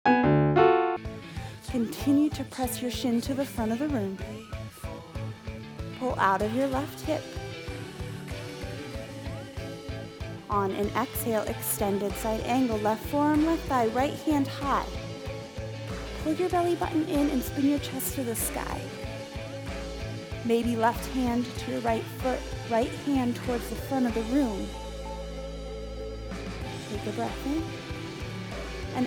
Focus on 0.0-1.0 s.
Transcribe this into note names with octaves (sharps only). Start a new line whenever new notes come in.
B3 G#5
D2
F4 F#4 A4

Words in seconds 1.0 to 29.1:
Continue to press your shin to the front of the room. Pull out of your left hip. On an exhale, extended side angle, left forearm, left thigh, right hand high. Pull your belly button in and spin your chest to the sky. Maybe left hand to your right foot, right hand towards the front of the room. Take a breath in. And